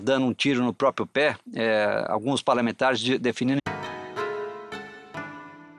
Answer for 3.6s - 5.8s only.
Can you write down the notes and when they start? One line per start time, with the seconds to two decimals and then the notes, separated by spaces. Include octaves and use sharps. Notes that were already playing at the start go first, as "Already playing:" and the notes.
3.66 B2 A3 A#3 D#4 F#4 B4
3.83 A4 D#5 G#5
4.16 G#3 A3 E4 F4 D#5 E5
4.72 A4 F#5 A5
5.14 E3 D4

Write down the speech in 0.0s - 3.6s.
dando um tiro no próprio pé, é, alguns parlamentares definindo,